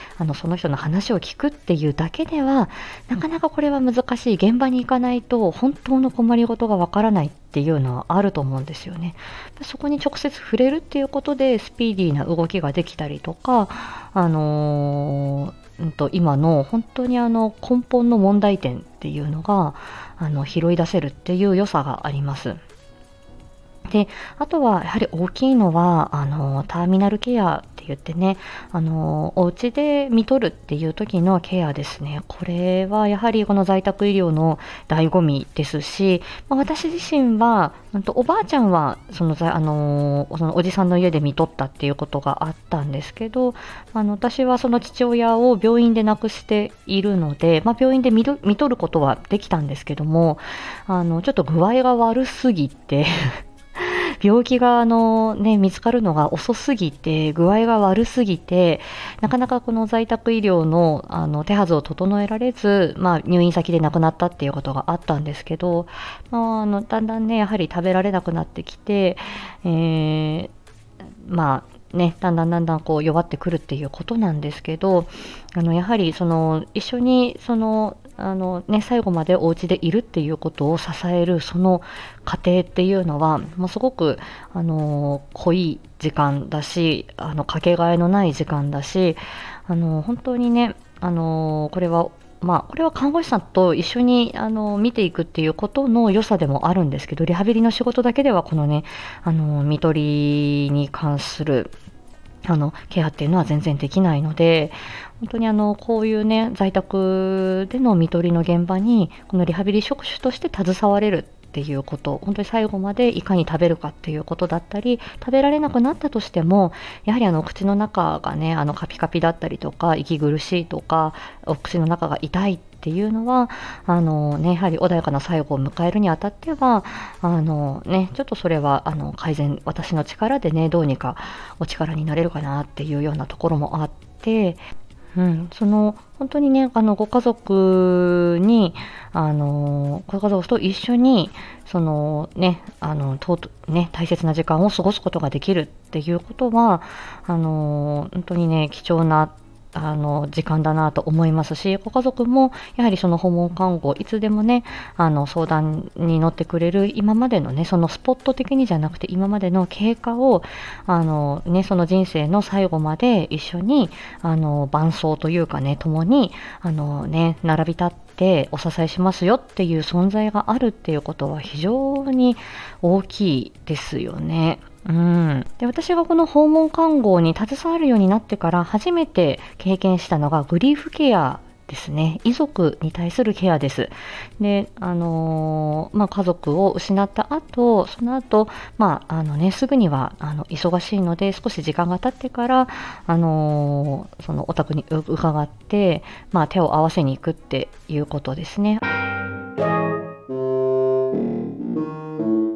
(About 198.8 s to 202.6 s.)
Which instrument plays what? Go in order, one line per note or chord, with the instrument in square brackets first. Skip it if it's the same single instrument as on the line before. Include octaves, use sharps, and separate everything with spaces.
[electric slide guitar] G2 [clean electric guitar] C4 A#4 G5
[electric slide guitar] G#2 E3 [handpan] G#4 C#5 D#5
[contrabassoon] C3
D#1
A#1
D#3
A2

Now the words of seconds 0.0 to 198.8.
あのその人の話を聞くっていうだけではなかなかこれは難しい。現場に行かないと本当の困りごとが分からないていうのはあると思うんですよね。そこに直接触れるっていうことでスピーディーな動きができたりとか、あのー、うんと今の本当にあの根本の問題点っていうのがあの拾い出せるっていう良さがあります。で、あとはやはり大きいのは、あの、ターミナルケアって言ってね、あの、お家で見とるっていう時のケアですね。これはやはりこの在宅医療の醍醐味ですし、まあ、私自身は、おばあちゃんは、その、あの、そのおじさんの家で見とったっていうことがあったんですけど、あの、私はその父親を病院で亡くしているので、まあ、病院で見見とることはできたんですけども、あの、ちょっと具合が悪すぎて病気があの、ね、見つかるのが遅すぎて、具合が悪すぎて、なかなかこの在宅医療のあの手はずを整えられず、まあ、入院先で亡くなったっていうことがあったんですけど、まあ、あのだんだんね、やはり食べられなくなってきて、えー、まあ、ね、だんだんだんだんこう弱ってくるっていうことなんですけど、あのやはりその一緒にそのあの、ね、最後までお家でいるっていうことを支えるその過程っていうのはもうすごくあの濃い時間だしあのかけがえのない時間だしあの本当にねあのこれはまあ、これは看護師さんと一緒にあの見ていくっていうことの良さでもあるんですけど、リハビリの仕事だけではこのね、あの、見取りに関するあの、ケアっていうのは全然できないので、本当にあの、こういうね、在宅での看取りの現場に、このリハビリ職種として携われるっていうこと、本当に最後までいかに食べるかっていうことだったり、食べられなくなったとしても、やはりあの、口の中がね、あの、カピカピだったりとか、息苦しいとか、お口の中が痛いってていうのは、あのね、やはり穏やかな最後を迎えるにあたっては、あのね、ちょっとそれは、あの、改善、私の力でね、どうにかお力になれるかなっていうようなところもあって、うん、その本当にねあのご家族にあのご家族と一緒にそのねあのとね大切な時間を過ごすことができるっていうことはあの本当にね貴重なあの時間だなと思いますし、ご家族もやはりその訪問看護、いつでもね、あの相談に乗ってくれる今までのね、そのスポット的にじゃなくて今までの経過を、あのね、その人生の最後まで一緒に、あの伴走というかね、共に、あのね、並び立ってお支えしますよっていう存在があるっていうことは非常に大きいですよね。うん、で私がこの訪問看護に携わるようになってから初めて経験したのがグリーフケアですね。遺族に対するケアです。で、あのー、まあ、家族を失った後、その後、まあ、あのね、すぐには、あの、忙しいので、少し時間が経ってから、あのー、そのお宅に伺って、まあ、手を合わせに行くっていうことですね。